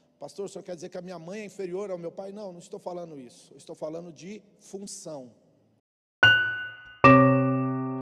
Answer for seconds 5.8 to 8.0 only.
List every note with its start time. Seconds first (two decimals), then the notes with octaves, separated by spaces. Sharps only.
6.23 F#6 F7
7.04 C3 C#5 D6 A#6 E7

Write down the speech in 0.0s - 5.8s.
Pastor, o senhor quer dizer que a minha mãe é inferior ao meu pai? Não, não estou falando isso. Eu estou falando de função.